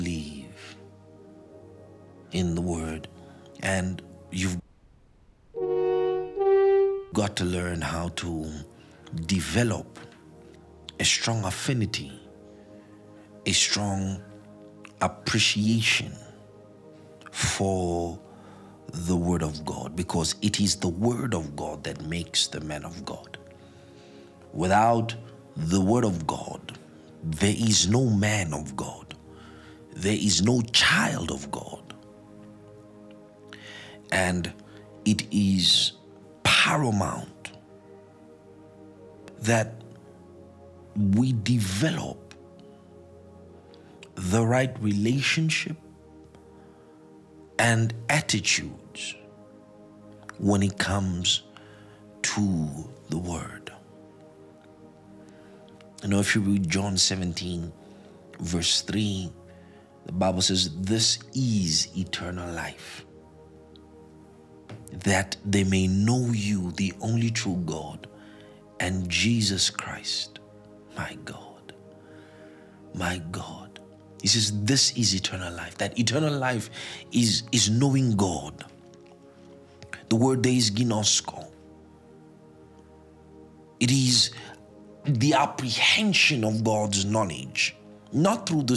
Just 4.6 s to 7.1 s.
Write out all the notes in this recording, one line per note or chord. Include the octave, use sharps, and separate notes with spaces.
D#3 F#4 A#4
G4